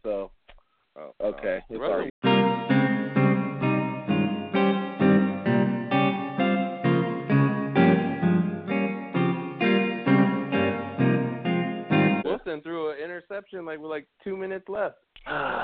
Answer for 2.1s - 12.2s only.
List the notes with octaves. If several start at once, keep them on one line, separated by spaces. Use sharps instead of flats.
C3 G3 A#3 F4 A#4
C#3 G#3 C4
C#2 C#3 G3 C4
C2 C3 G3 C4 D#4
G2 D#3 G#3 C#4 F4
G3 C#4 G4 C5
G2 D#3 G3 C4
C2 A#2 G3
C#3 G3 C#4 G4
G3 C4 F4 C5 F5
C#2 C#3 F3 A#3 F4
C#2 C#3 G#3
G2 F3 A#3 C#4 G4
G2 F3 G#3
G3 A#3 C#4
C#3 F3 C4 G4
G3 A#3 F4
C#2 C#3 G3 C4
G2 G3 A#3 C#4
C2 C3 F3 A#3 D#4
F3 G#3 C4 F4
G#2 D#3 G3 C4 F4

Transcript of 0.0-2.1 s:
So Oh, okay, it's all Russell.